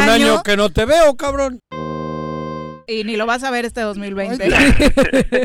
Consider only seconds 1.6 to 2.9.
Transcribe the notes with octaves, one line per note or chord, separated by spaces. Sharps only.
D#2 C5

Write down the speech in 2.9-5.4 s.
Y ni lo vas a ver este 2020.